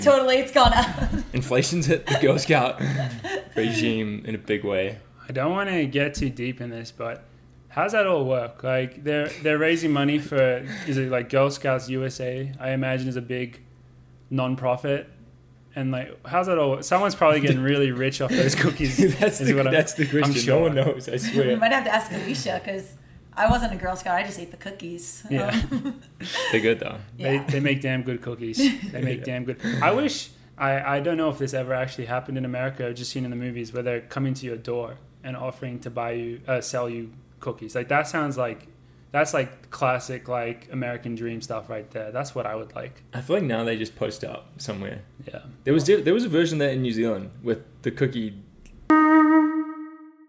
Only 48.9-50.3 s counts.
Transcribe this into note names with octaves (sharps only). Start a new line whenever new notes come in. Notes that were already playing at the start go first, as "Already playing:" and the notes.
Already playing: D#4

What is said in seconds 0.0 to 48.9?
totally, it's gone up. Inflation's hit the Girl Scout regime in a big way. I don't want to get too deep in this, but how's that all work? Like they're they're raising money for is it like Girl Scouts USA? I imagine is a big non-profit. And like, how's that all? work? Someone's probably getting really rich off those cookies. that's is the, what I'm- that's the question. sure. No one knows. I swear. we swear. might have to ask Alicia because I wasn't a Girl Scout. I just ate the cookies. Yeah. Um, They're good though. They, yeah. they make damn good cookies. They make damn good. I wish I, I don't know if this ever actually happened in America. I've just seen in the movies where they're coming to your door and offering to buy you uh, sell you cookies. Like that sounds like that's like classic like American dream stuff right there. That's what I would like. I feel like now they just post up somewhere. Yeah. There was there was a version there in New Zealand with the cookie,